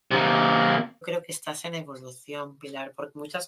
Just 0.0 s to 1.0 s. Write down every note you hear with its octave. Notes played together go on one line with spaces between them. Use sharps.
C3 A#3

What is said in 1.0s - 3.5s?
creo que estás en evolución, Pilar, porque muchas